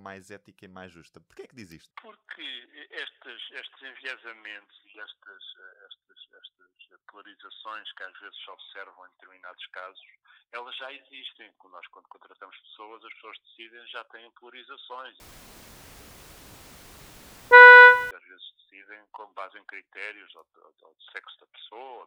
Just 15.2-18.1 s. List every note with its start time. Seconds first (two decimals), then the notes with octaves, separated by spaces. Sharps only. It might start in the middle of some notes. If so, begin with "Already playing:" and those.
17.53 B4